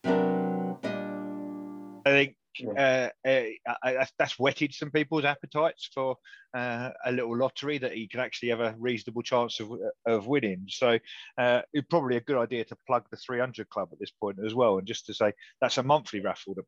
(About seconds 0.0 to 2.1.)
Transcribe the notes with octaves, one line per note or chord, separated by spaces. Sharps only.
C3 F#3 B3 D4 A#4
A#2 G3 D4 D#5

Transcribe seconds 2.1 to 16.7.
I think uh, uh, that's whetted some people's appetites for uh, a little lottery that you can actually have a reasonable chance of, of winning. So uh, it's probably a good idea to plug the 300 club at this point as well, and just to say that's a monthly raffle that